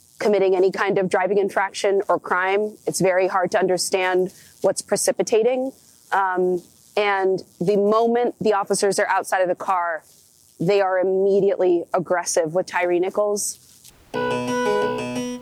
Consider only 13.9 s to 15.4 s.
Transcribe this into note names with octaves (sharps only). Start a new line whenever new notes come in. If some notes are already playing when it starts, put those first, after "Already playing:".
B1 B4
B2
B3 B4
G#3
B1
B2
B3